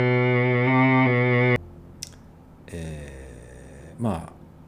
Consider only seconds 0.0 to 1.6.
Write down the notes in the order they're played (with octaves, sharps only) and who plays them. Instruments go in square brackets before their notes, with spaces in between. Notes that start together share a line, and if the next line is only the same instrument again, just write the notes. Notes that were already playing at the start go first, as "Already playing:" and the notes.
Already playing: [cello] B2
C3
B2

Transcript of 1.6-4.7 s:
えー、まあ